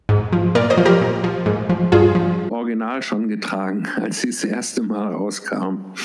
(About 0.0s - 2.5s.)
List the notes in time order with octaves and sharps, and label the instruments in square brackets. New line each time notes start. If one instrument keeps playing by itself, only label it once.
[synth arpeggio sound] G#2
F3
A#2 A#4 D5
C5 D#5
F3
G4 A#4
A#2
F3
G#2
F3
G2 F4 G#4
F3